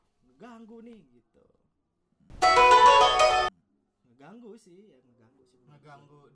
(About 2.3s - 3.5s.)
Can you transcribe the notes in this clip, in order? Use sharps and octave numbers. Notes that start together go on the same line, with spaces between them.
F#4 E5
B4
A4 B4
C#5
F#4 D#5
D#5
A4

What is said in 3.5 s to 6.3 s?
Ngeganggu sih ya ngeganggu sih. Ngeganggu gue.